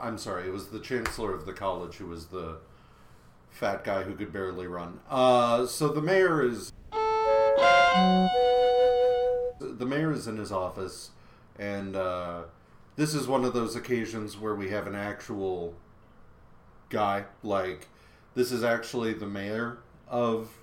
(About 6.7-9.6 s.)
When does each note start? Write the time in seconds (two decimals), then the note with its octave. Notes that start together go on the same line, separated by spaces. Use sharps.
6.93 A4
7.26 C#5
7.59 C5 F5
7.94 F#3 F#5
8.33 B4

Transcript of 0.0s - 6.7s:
I'm sorry, it was the chancellor of the college who was the fat guy who could barely run. Uh, so the mayor is